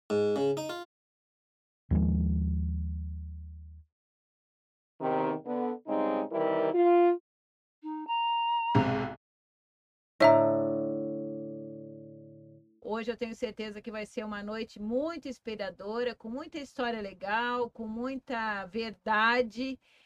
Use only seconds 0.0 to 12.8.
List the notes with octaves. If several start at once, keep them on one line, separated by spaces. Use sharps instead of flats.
G#2
C#3
D#4
F4
D#2 F3 G#3
E2 C3 D#3
D3 B3
C#3 G3 G#3 C4 D#4
C3 D#3 E3 G3 E4 A#4
F4
D#4
A#5
B1 G#2 C3
A2 D3 D#5 E5 A#5